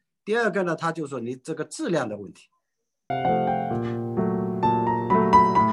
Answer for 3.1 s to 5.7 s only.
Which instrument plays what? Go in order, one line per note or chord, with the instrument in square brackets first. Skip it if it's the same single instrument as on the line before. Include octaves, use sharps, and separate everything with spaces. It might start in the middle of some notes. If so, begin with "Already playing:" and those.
Already playing: [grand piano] C3 F5 F#5
F3 F#5
A3
G5
A#2
F#3 A3
A#2 A5
A#5
F#3 B5
A3
B5
A2 B5